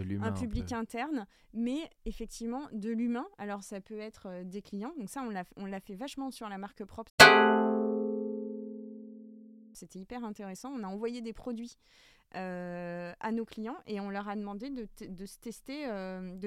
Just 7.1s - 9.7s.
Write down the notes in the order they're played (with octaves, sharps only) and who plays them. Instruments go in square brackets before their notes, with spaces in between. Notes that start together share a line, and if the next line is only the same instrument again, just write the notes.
[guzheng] A3 C4 G4 G#4 F#5 G#5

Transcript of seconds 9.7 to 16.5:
C'était hyper intéressant. On a envoyé des produits euh, à nos clients et on leur a demandé de, de se tester, euh, de